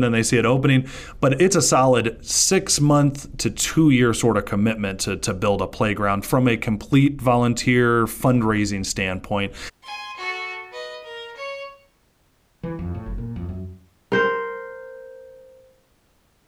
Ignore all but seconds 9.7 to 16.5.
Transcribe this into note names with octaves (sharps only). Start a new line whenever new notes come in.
G#5 C6
F#4 A4
B4 D#5
A#4
C#5
E3
F2
A2
F#1
A#2
F2
F#2
A#4 C5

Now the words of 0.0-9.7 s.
then they see it opening, but it's a solid six month to two year sort of commitment to to build a playground from a complete volunteer fundraising standpoint.